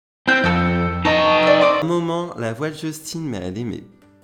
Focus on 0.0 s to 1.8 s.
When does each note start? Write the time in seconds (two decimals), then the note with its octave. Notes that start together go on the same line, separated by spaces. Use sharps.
0.28 C4 E4 G6
0.44 F2 A4 E6 G6
1.05 D#4 B4 D#5 A5 A#5 C#6
1.43 D5 E6
1.61 C4 D5 D#6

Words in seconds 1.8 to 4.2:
moment, la voix de Justine, mais elle est mais